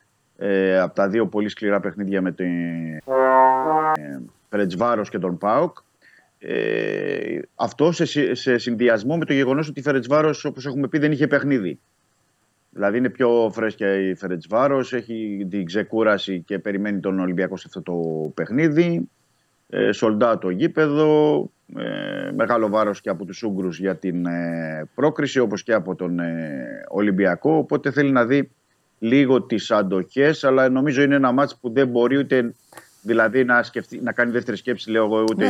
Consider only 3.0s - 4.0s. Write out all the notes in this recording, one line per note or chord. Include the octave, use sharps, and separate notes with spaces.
C3
D#3